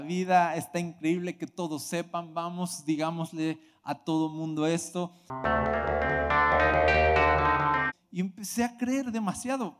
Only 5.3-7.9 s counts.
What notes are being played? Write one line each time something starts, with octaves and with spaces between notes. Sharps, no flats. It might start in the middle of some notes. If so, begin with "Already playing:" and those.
Already playing: C3
D2 A3
D2
A#3
D2
C4
D2
D3 D4
D#2
D#4
D#2
G4
D#2
D3 F#4
D3
D#4
D3
C4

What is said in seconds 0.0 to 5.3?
vida, está increíble que todos sepan, vamos, digámosle a todo mundo esto.